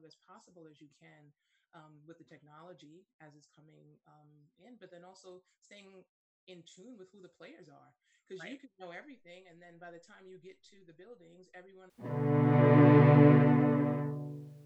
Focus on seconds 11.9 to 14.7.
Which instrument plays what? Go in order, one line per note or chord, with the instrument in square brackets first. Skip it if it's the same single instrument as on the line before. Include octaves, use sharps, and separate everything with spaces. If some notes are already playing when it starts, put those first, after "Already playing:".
[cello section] B2 D3